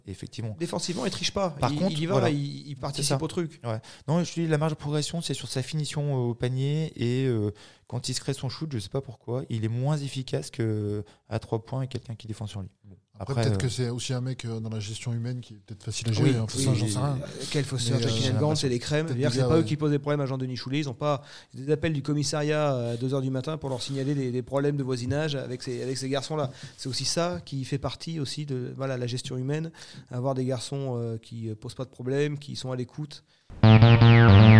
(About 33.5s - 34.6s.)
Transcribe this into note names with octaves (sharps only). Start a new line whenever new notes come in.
A2
A#2
A#2
G2
A2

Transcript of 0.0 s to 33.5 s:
Et effectivement, Défensivement, il triche pas. Par il, contre, il y va, voilà. il, il participe au truc. Non, je te dis, la marge de progression, c'est sur sa finition euh, au panier et euh, quand il se crée son shoot, je sais pas pourquoi, il est moins efficace que à 3 points et quelqu'un qui défend sur lui. Bon, Après, après, peut-être euh, que c'est aussi un mec euh, dans la gestion humaine qui est peut-être facile à gérer. Oui, hein, oui, ça, j'en sais rien. euh, Kyle Foster, Mais, euh, Jackie l'impression c'est les crèmes. C'est pas eux qui posent des problèmes à Jean-Denis Choulet. Ils ont pas des appels du commissariat à 2h du matin pour leur signaler des, des problèmes de voisinage avec ces, avec ces garçons-là. C'est aussi ça qui fait partie aussi de voilà, la gestion humaine. Avoir des garçons euh, qui euh, posent pas de problèmes, qui sont à l'écoute.